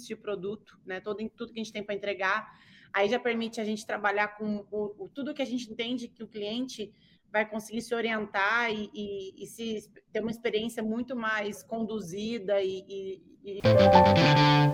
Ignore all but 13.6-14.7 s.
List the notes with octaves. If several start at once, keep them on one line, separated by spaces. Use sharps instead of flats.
A2 C5
G2 D5
G5
F#2 A5
G2
E3
C3
D3
D3